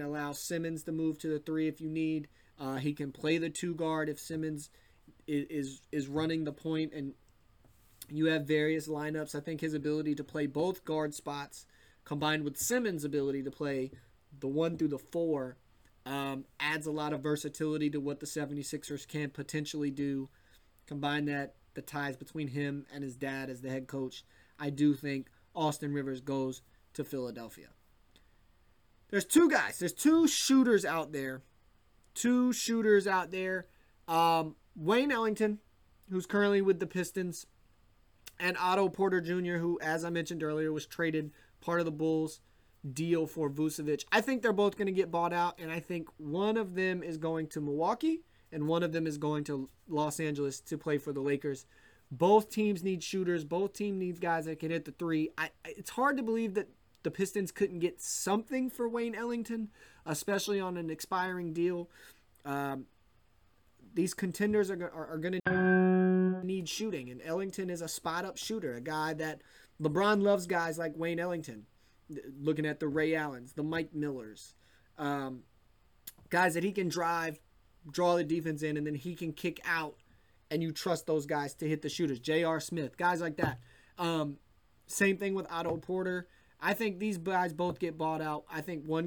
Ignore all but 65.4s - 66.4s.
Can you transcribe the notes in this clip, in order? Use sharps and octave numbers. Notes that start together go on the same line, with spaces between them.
F#3 G6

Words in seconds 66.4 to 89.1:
need shooting, and Ellington is a spot up shooter, a guy that LeBron loves guys like Wayne Ellington looking at the Ray Allens, the Mike Millers, um, guys that he can drive draw the defense in, and then he can kick out, and you trust those guys to hit the shooters. J.R. Smith, guys like that. Um, same thing with Otto Porter. I think these guys both get bought out. I think one